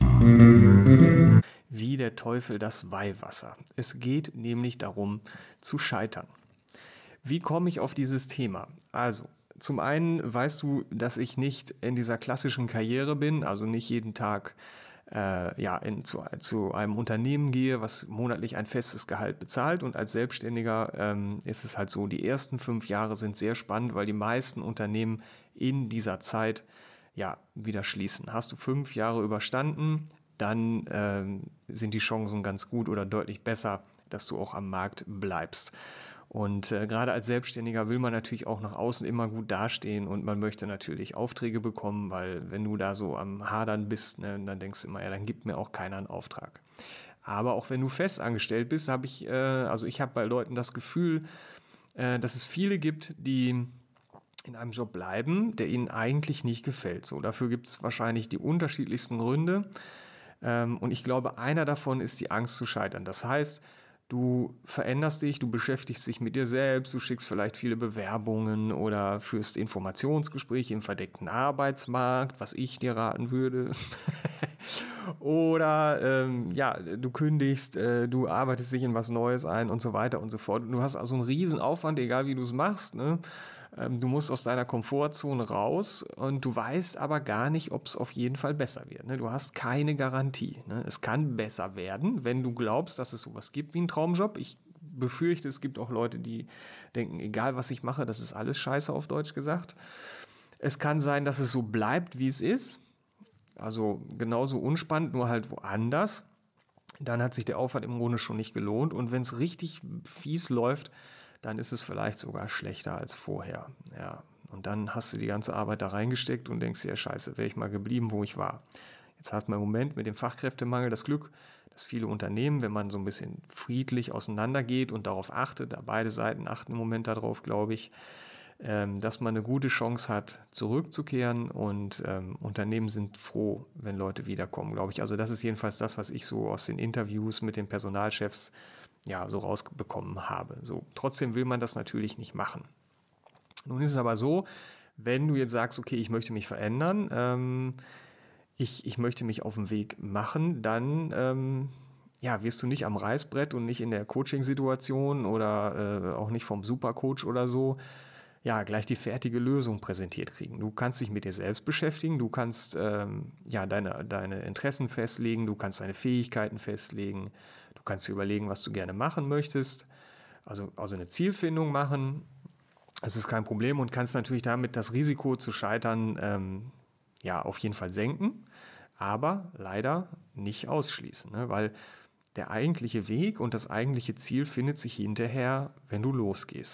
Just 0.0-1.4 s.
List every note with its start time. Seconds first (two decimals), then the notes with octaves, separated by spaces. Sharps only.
0.01 B1
0.21 A#2
0.39 A#2
0.56 G2
0.86 C3
0.99 E3
1.27 A2